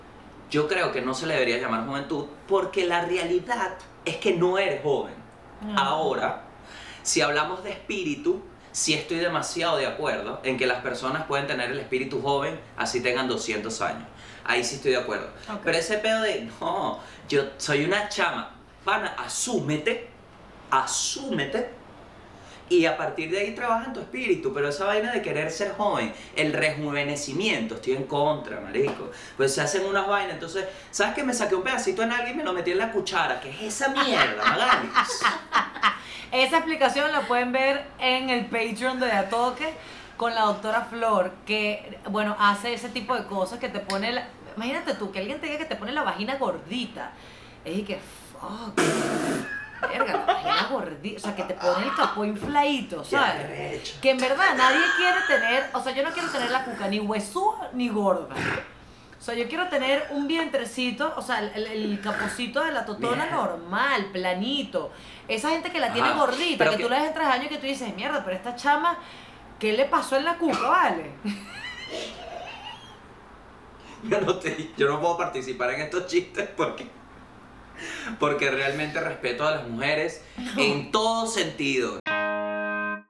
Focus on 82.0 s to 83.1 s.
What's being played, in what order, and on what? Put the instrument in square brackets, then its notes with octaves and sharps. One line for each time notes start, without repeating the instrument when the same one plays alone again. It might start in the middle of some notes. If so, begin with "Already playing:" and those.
[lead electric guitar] G#3 D#4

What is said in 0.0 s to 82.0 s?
Yo creo que no se le debería llamar juventud porque la realidad es que no eres joven. Mm. Ahora, si hablamos de espíritu, sí estoy demasiado de acuerdo en que las personas pueden tener el espíritu joven así tengan 200 años. Ahí sí estoy de acuerdo. Pero ese pedo de, no, yo soy una chama, pana, asúmete, asúmete. Y a partir de ahí trabaja en tu espíritu, pero esa vaina de querer ser joven, el rejuvenecimiento, estoy en contra, marico. Pues se hacen unas vainas, entonces, ¿sabes que me saqué un pedacito en alguien y me lo metí en la cuchara? ¿Qué es esa mierda, Magalis? Esa explicación la pueden ver en el Patreon de Atoque con la doctora Flor, que, bueno, hace ese tipo de cosas que te pone la... Imagínate tú, que alguien te diga que te pone la vagina gordita. Es y que, fuck. Verga, la vagina gordita. O sea, que te pone el capó infladito, ¿sabes? Que en verdad nadie quiere tener, o sea, yo no quiero tener la cuca ni huesúa ni gorda. O sea, yo quiero tener un vientrecito, o sea, el, el capocito de la totona normal, planito. Esa gente que la tiene gordita, pero que, que- tú le ves en tres años y que tú dices, mierda, pero esta chama, ¿qué le pasó en la cuca, vale? Yo no, te- yo no puedo participar en estos chistes porque, porque realmente respeto a las mujeres en todo sentido.